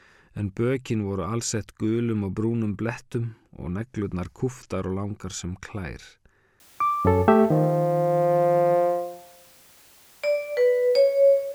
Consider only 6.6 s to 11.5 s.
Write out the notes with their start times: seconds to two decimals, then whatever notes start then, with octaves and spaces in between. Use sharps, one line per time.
6.80 D6
7.05 F#2 C#4 A4
7.28 A3 G4 A4 E5
7.50 D#3 F3
10.24 D5
10.57 B4
10.95 C#5